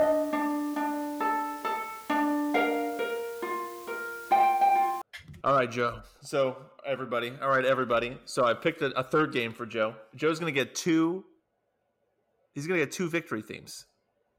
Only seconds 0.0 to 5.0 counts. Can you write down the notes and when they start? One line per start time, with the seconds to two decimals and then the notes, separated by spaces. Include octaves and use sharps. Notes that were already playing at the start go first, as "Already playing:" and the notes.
Already playing: D4 D#5
0.33 D4
0.76 D4
1.20 A4
1.65 A4
2.10 D4
2.54 A#4 F5
2.99 A#4
3.42 F4
3.87 A#4
4.31 F4 G5
4.61 G5
4.75 F4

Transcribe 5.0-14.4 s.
All right, Joe. So everybody, all right, everybody. So I picked a, a third game for Joe. Joe's gonna get two. He's gonna get two victory themes.